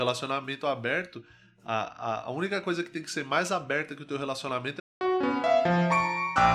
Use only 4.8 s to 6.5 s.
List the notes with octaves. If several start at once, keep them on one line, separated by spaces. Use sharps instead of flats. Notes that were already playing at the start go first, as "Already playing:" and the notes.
F#4
B3 C#4
E5 F5
F3
A5 A#5 C#6 C#7 D7
A#1 G5 D6 E6 F#6